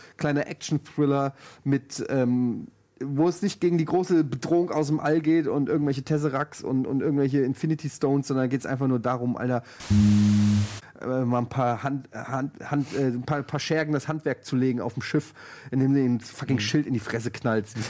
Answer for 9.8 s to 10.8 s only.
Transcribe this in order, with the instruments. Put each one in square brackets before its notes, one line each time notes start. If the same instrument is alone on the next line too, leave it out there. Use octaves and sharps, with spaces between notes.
[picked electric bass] G#2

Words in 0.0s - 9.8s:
kleiner Action-Thriller mit ähm, wo es nicht gegen die große Bedrohung aus dem All geht und irgendwelche Tesseracts und, und irgendwelche Infinity Stones, sondern geht es einfach nur darum, Alter,